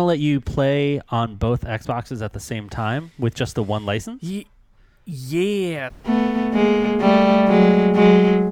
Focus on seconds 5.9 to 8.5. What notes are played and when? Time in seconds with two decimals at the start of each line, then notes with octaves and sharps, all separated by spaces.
6.06 A3 B3
6.53 G#3 A#3
7.01 G3 A3
7.48 F#3 G#3
7.95 F#3 G#3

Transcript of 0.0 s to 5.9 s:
let you play on both Xboxes at the same time with just the one license. Ye- yeah.